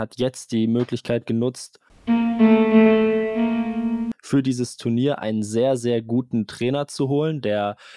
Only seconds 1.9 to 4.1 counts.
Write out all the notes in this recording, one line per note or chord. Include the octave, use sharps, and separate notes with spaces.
A#3
A3
A3
A#3